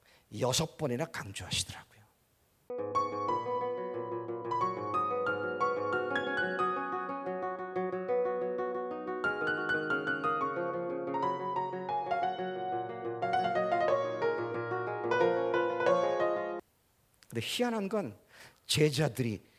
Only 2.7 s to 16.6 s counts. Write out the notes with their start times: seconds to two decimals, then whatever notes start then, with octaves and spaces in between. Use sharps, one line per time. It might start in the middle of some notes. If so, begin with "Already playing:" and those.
Already playing: B3
2.78 G#2
2.95 G#2 C#6
3.12 G#2
3.28 A#2 B5
3.45 B3
3.61 B3
3.77 F#3
3.94 A#2
4.11 A#2
4.28 A#2
4.45 A#2
4.51 B5
4.61 F#3 C#6
4.77 G#2
4.94 F#3 D#6
5.10 B3
5.26 G#2 F6
5.43 F#3
5.60 B3 C#6
5.76 G#2
5.93 F#4 F6
6.10 C#4
6.16 G#6
6.27 C#4
6.37 F#6
6.42 F#3
6.59 F#3 D#6
6.76 C#4
6.92 F#4
7.09 C#4
7.26 F#3
7.42 F#4
7.59 F#4
7.76 F#3
7.92 F#3
8.08 B3
8.25 F#4
8.41 F#3
8.58 F#4
8.74 F#4
8.91 D#4
9.07 F#4
9.24 G#3 F6
9.41 D#3
9.47 F#6
9.57 F#4
9.69 D#3 F#6
9.90 C#3 F6
10.07 C#3 F#6
10.24 A#3 D#6
10.41 C#3 C#6
10.56 F3
10.73 F3
10.90 C#3
11.07 C#3
11.14 A#5
11.22 F#3 B5
11.39 F#3
11.56 F#3 A#5
11.73 F#3
11.89 A#3 G#5
12.06 F#3 F5
12.22 F#3 F#5
12.38 F#3
12.55 A#2
12.72 A#2
12.89 A#3
13.05 A#2
13.22 F#3 F5
13.33 F#5
13.39 F#3
13.44 F5
13.55 F#3 D#5
13.72 F4 F5
13.80 D#5
13.88 A#2 C#5
14.04 D#4
14.21 G#3 A#4
14.38 A#2
14.54 A#2
14.71 F#4
14.87 G#3
15.04 A#2
15.11 B4
15.20 F3 A#4
15.36 C#4
15.54 F4 B4
15.70 F4
15.80 B4
15.86 F3 C#5
16.03 G#3
16.19 F4 D#5
16.36 F4